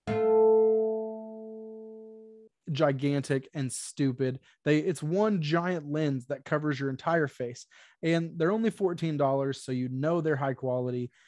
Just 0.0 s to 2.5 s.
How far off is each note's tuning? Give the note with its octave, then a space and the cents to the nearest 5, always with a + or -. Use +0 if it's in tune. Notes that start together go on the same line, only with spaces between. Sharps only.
A3 +0 F4 +0